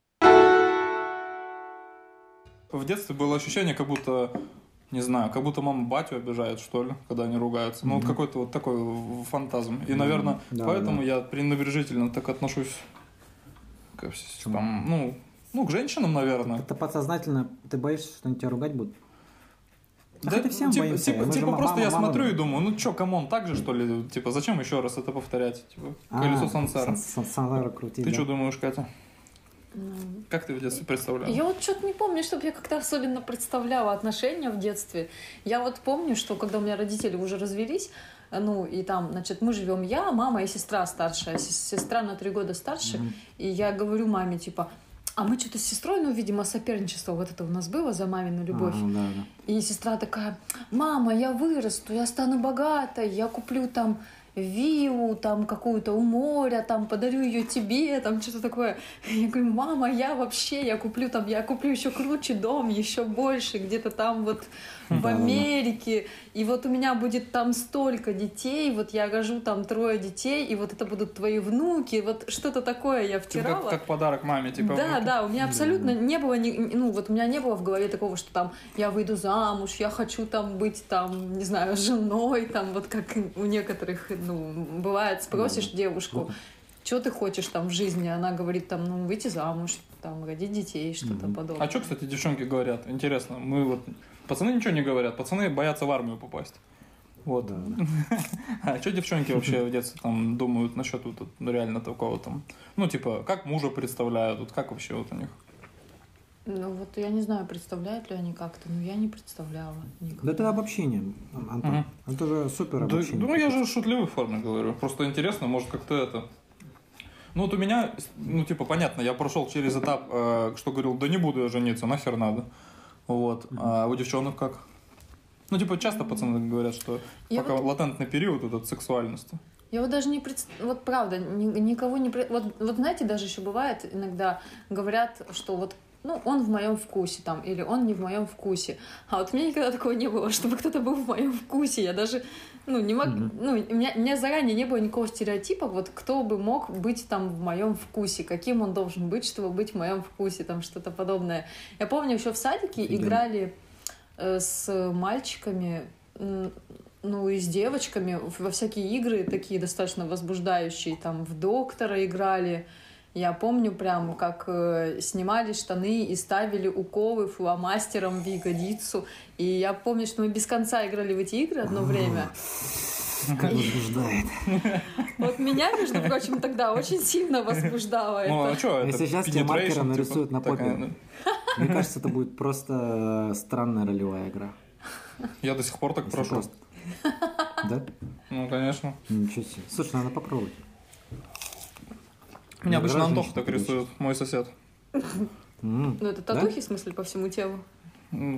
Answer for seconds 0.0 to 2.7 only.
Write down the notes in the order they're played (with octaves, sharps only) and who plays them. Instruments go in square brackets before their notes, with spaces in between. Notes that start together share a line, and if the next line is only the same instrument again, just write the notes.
[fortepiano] E4 F#4 A4